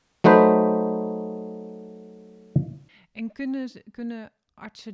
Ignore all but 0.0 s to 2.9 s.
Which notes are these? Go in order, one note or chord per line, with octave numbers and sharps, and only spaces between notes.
F#3 A3 D#4 B4 C5